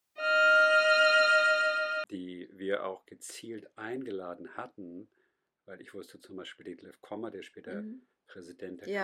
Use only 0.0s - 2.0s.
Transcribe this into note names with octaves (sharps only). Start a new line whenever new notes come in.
D#5 F6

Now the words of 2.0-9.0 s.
Die wir auch gezielt eingeladen hatten, weil ich wusste zum Beispiel Detlef Kommer, der später mhm. Präsident der, ja.